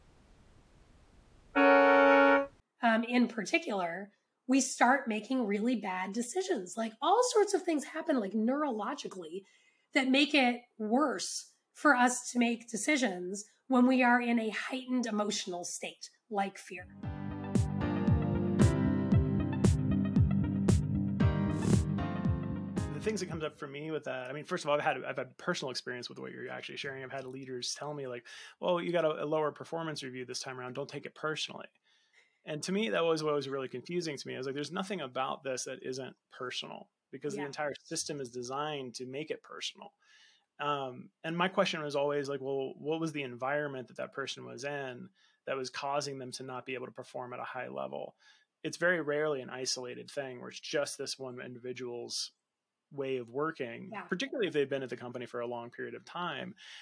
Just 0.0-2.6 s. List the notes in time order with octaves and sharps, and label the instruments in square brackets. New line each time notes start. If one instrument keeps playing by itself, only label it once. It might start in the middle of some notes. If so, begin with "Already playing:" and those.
[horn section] C#4 [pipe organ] A4 A#4 F#5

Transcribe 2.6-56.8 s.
um, in particular, we start making really bad decisions. Like all sorts of things happen, like neurologically, that make it worse for us to make decisions when we are in a heightened emotional state, like fear. The things that comes up for me with that, I mean, first of all, I've had I've had personal experience with what you're actually sharing. I've had leaders tell me like, "Well, you got a, a lower performance review this time around. Don't take it personally." And to me, that was what was really confusing to me. I was like, "There's nothing about this that isn't personal because yeah. the entire system is designed to make it personal." Um, and my question was always like, "Well, what was the environment that that person was in that was causing them to not be able to perform at a high level?" It's very rarely an isolated thing where it's just this one individual's way of working, yeah. particularly if they've been at the company for a long period of time.